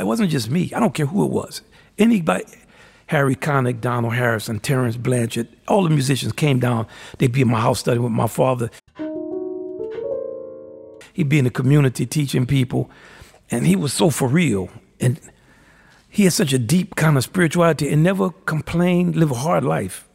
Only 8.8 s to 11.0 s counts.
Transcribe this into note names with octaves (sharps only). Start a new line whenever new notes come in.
D#4
F4
F#4
A4
A#4
C#5
C5